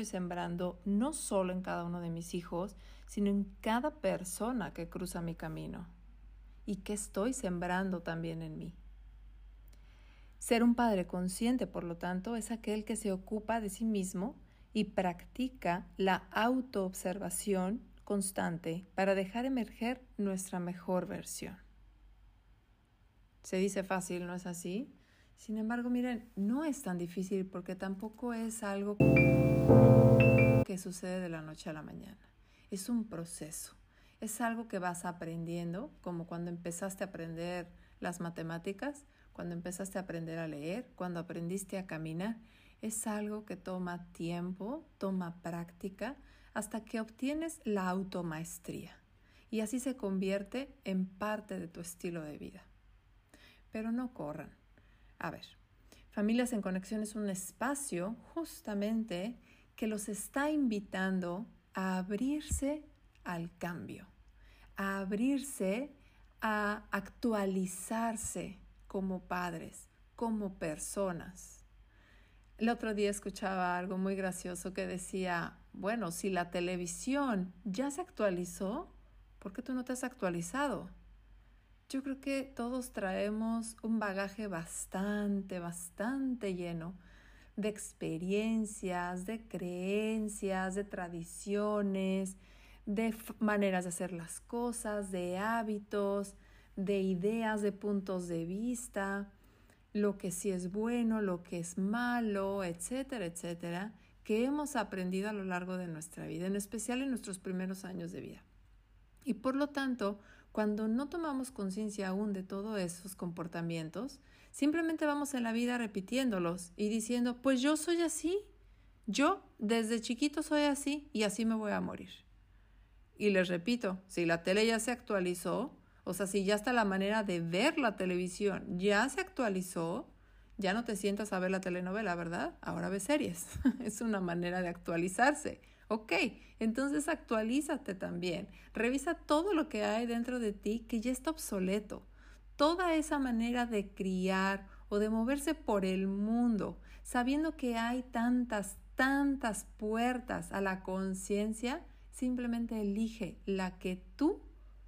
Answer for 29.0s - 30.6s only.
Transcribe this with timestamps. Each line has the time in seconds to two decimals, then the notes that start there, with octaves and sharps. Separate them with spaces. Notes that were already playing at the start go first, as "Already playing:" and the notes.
Already playing: D2 C3 F3 A3 C4 E7
29.16 D7
29.68 C2 A#2 A3 C4
30.20 E7
30.38 D7